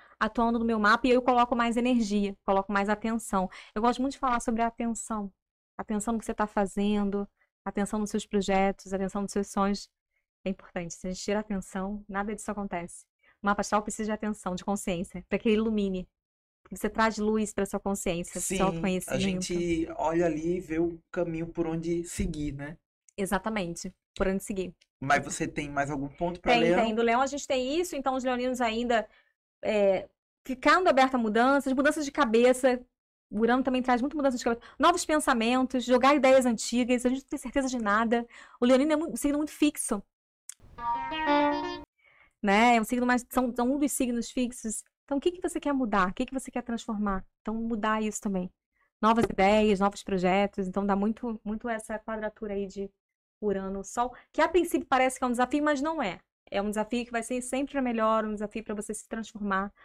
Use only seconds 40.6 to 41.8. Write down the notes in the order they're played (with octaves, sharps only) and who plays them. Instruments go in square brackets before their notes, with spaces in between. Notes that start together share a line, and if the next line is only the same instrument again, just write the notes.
[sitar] A#3
C4
D#4
[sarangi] D4 [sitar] F4
[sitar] A#3
F4
F4